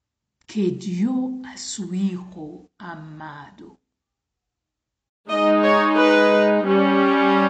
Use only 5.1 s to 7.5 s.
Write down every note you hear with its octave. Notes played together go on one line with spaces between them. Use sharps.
G#3 D#4 D#5
C#5
B4
G3 C#4